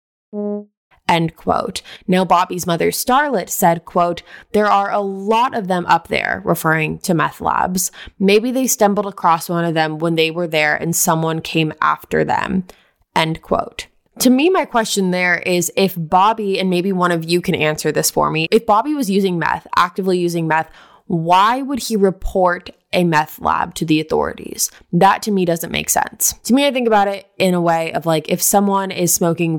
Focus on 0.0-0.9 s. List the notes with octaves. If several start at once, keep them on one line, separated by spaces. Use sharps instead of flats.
G#3